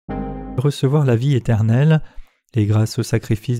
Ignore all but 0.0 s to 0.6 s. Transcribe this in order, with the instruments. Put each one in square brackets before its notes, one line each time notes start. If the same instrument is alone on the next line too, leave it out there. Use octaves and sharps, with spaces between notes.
[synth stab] G1 G2 D#3 G#3 C4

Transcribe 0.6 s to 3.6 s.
recevoir la vie éternelle. Et grâce au sacrifice